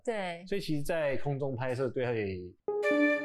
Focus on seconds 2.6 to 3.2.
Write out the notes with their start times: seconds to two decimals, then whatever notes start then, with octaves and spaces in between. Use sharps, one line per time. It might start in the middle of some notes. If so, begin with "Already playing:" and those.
2.68 G#4
2.83 D5
2.91 D4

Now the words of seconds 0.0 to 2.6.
对，所以其实，在空中拍摄对他也